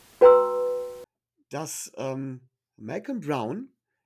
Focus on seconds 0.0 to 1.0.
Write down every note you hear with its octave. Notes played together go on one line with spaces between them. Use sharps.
F#4 B4 G5 A#5 C6 E6